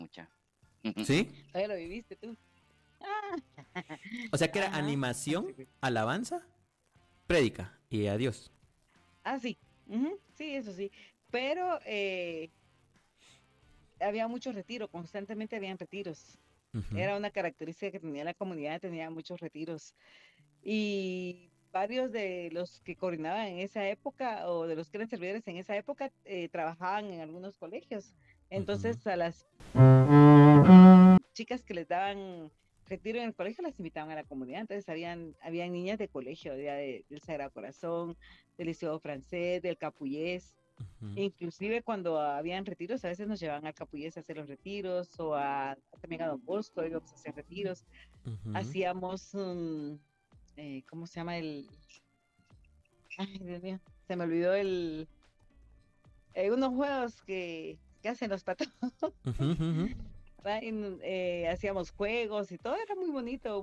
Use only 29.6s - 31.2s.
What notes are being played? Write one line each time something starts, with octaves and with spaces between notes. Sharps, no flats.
C3
D3
F#3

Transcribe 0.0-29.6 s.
mucha. ¿Sí? Todavía lo viviste tú. O sea que era animación, alabanza, prédica y adiós. Ah, sí. Sí, eso sí. Pero eh, había mucho retiro, constantemente habían retiros. Era una característica que tenía la comunidad, tenía muchos retiros. Y varios de los que coordinaban en esa época o de los que eran servidores en esa época eh, trabajaban en algunos colegios. Entonces a las